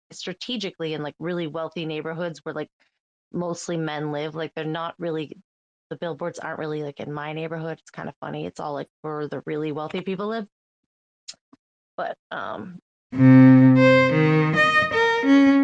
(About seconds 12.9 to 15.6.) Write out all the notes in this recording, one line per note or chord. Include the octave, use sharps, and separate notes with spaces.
C3
C5
D#3
D#5
A#4
C#4